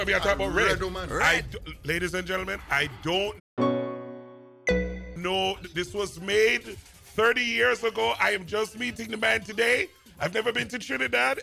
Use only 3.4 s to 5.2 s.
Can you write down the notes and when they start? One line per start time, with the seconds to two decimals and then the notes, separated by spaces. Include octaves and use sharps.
3.58 B2 C#4 C#6
4.67 B1 B4 B6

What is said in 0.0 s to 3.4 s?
me I talk about red. Red woman. I d- ladies and gentlemen, I don't